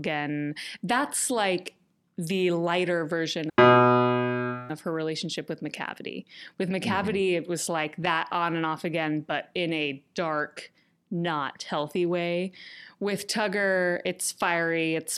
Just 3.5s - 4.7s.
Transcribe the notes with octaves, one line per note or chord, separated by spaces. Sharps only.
B2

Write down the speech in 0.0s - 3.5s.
again. That's like the lighter version